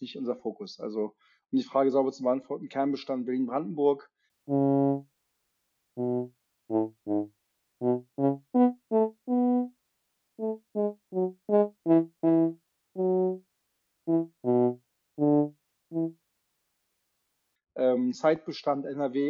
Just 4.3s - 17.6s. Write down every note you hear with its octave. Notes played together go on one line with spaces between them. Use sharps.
C#3
B2
A2
G#2
B2
C#3
B3
A3
B3
A3
G#3
F#3
G#3
E3
E3
F#3
E3
B2
D3
E3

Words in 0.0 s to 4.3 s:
nicht unser Fokus. Also um die Frage sauber zu beantworten, Kernbestand Berlin-Brandenburg,